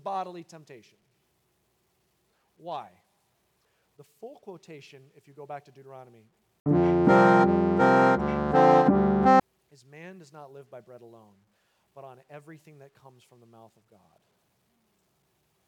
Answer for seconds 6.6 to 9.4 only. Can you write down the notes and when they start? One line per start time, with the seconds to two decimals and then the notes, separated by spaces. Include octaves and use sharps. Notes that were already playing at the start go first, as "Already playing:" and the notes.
6.66 D3
6.71 F2 F3
7.07 C3 F3 G3 C4 A#4
7.43 F2
7.79 C3 F3 C4 A#4
8.15 D2
8.51 D3 F3 C4
8.88 D2 G3
9.24 C4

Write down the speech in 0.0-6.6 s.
bodily temptation. Why? The full quotation, if you go back to Deuteronomy,